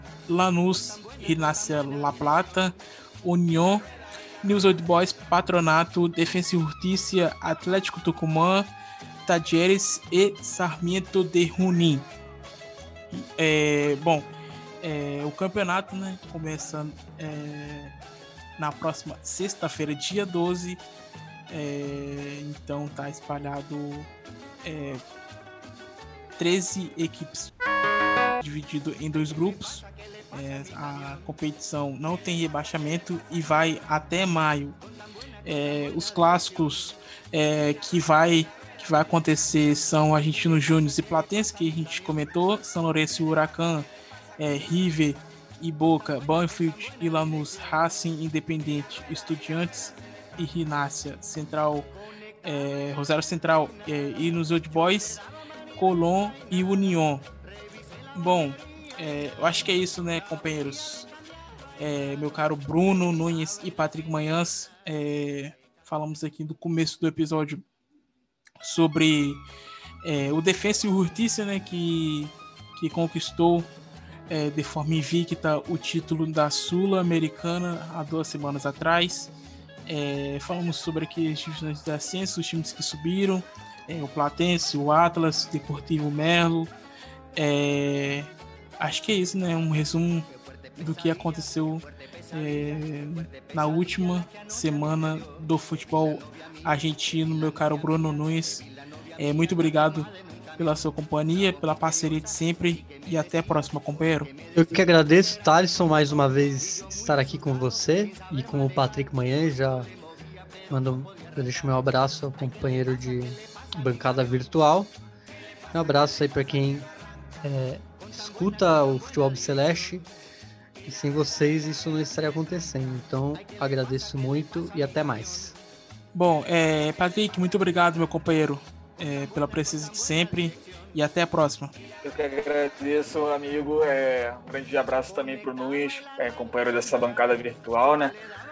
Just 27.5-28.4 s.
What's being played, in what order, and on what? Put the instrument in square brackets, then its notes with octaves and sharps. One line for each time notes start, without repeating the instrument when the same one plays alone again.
[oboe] B4
[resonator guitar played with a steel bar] G#2 [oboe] C#5
[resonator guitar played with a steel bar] G#3
G#2
B3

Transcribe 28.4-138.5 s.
dividido em dois grupos. É, a competição não tem rebaixamento e vai até maio. É, os clássicos é, que vai que vai acontecer são Argentino Júnior e Platense, que a gente comentou, São Lourenço e Huracan, é, River e Boca, Banfield e Lanús, Racing, Independente, Estudiantes e Rinácia, Central, é, Rosário Central é, e nos Old Boys, Colón e União. Bom, é, eu acho que é isso, né, companheiros? É, meu caro Bruno Nunes e Patrick Manhãs, é, falamos aqui do começo do episódio sobre é, o Defensa e o Justiça, né, que, que conquistou é, de forma invicta o título da Sul-Americana há duas semanas atrás. É, falamos sobre aqui divisões da ciência, os times que subiram, é, o Platense, o Atlas, o Deportivo Merlo. É, acho que é isso, né? Um resumo do que aconteceu é, na última semana do futebol argentino, meu caro Bruno Nunes. É, muito obrigado pela sua companhia, pela parceria de sempre e até a próxima, companheiro. Eu que agradeço, Thalisson, mais uma vez estar aqui com você e com o Patrick Manhã. Já mando, eu deixo meu abraço ao companheiro de bancada virtual. Um abraço aí para quem é, escuta o Futebol Celeste. E sem vocês isso não estaria acontecendo. Então agradeço muito e até mais. Bom, é, Patrick, muito obrigado, meu companheiro, é, pela presença de sempre e até a próxima. Eu que agradeço, amigo. É, um grande abraço também para o Nunes, é, companheiro dessa bancada virtual, né?